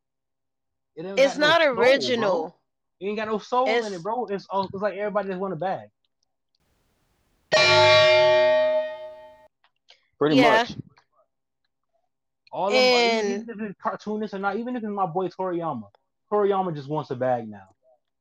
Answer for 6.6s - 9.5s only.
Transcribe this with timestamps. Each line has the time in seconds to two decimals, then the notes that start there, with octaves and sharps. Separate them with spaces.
7.53 D#5 A5